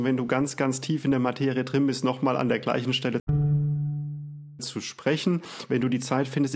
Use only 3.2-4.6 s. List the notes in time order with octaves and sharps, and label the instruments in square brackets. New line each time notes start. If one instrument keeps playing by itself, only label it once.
[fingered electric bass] D3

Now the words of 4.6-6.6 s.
zu sprechen wenn du die Zeit findest.